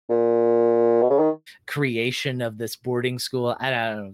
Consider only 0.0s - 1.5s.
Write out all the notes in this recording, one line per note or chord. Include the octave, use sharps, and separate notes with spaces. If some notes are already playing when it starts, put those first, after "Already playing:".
A#2
B2
C#3
D#3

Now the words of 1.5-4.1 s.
creation of this boarding school. I don't know.